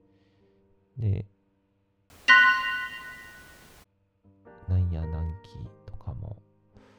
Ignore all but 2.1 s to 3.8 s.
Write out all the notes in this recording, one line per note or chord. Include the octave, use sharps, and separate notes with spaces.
C6 F#6 A#6 B6 F7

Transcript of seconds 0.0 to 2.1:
で、